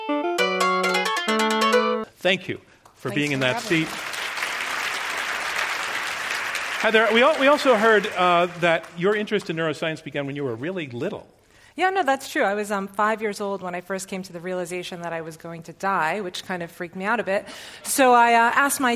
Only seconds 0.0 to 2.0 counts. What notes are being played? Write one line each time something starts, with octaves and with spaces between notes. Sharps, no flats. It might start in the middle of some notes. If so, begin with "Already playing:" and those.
Already playing: A4
D4
F4
F#3 B4 D5
C#5 F5
C#5 F5
A4
G#4 B4
A4 C#5
F4
A3 D4
D4
D4
A4 C#5
B4 D5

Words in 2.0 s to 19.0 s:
Thank you for Thanks being for in that seat. Me. Heather, we, al- we also heard uh, that your interest in neuroscience began when you were really little. Yeah, no, that's true. I was um, five years old when I first came to the realization that I was going to die, which kind of freaked me out a bit. So I uh, asked my